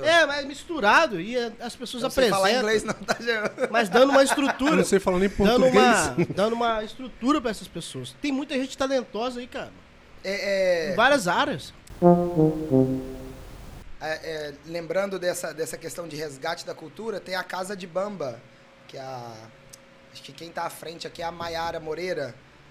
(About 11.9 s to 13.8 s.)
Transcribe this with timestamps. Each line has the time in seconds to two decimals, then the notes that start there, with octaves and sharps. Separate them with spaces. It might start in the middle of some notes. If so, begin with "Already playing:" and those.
12.02 F3
12.37 D#3
12.71 C3